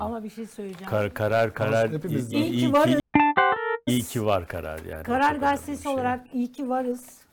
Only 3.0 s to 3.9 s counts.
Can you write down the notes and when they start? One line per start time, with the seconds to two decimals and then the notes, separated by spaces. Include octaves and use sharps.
3.15 D4 A5
3.37 G4 C5 F#5
3.52 A4 A#4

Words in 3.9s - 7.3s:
iyi ki var karar yani. Karar Gazetesi şey. olarak iyi ki varız.